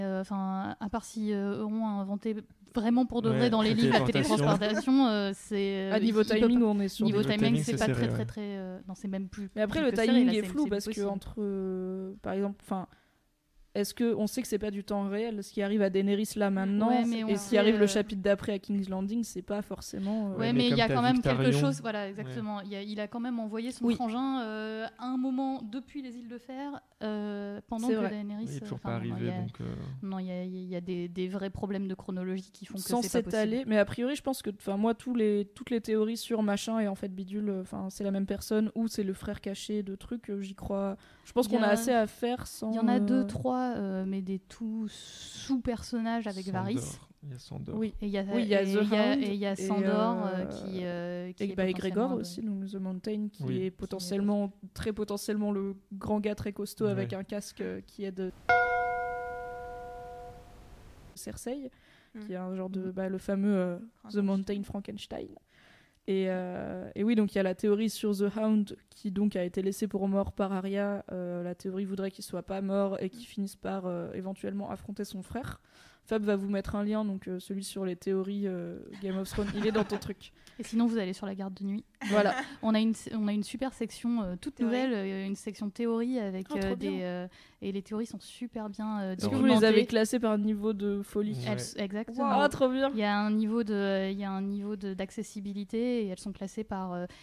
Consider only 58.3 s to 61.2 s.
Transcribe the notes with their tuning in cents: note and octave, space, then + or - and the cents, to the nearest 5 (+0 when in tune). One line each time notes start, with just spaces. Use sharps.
B4 +0 F5 +40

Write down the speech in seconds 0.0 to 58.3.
euh, Enfin, à part si euh, Euron a inventé vraiment pour de Ouais, vrai dans les livres la téléportation. télétransportation, euh, c'est. à niveau peut timing, on est sur. Niveau Le timing, timing, c'est pas serré, très, très, très. euh, Non, c'est même plus. Mais après, plus le serré, timing là, est flou parce que entre, par exemple, enfin, est-ce que on sait que c'est pas du temps réel, ce qui arrive à Daenerys là maintenant, Ouais, mais on et ce qui arrive euh, le chapitre d'après à King's Landing, c'est pas forcément. euh, Ouais, Ouais, mais mais il y a quand même Victarion- quelque chose. Voilà, exactement. Il, a, il a quand même envoyé son Oui. frangin euh, à un moment depuis les îles de Fer euh, pendant que vrai. Daenerys. Il est toujours enfin, pas non, arrivé, il y a- donc. euh, Non, il y a, il y a des, des vrais problèmes de chronologie qui font que sans c'est pas possible. s'étaler. Mais a priori, je pense que, enfin, moi, tous les, toutes les théories sur machin et en fait bidule, euh, enfin, c'est la même personne ou c'est le frère caché de trucs, euh, j'y crois. Je pense qu'on a a- assez à faire sans. Il y en a euh, deux, trois, euh, mais des tout sous-personnages avec Sandor. Varys. Il y a Sandor. Oui. Et il y a, Oui, il y a et The Hound et il y a Sandor euh, euh, qui, euh, qui Et est bah, et Grégor potentiellement aussi, donc The Mountain, qui Oui. est potentiellement, très potentiellement le grand gars très costaud avec un casque euh, qui aide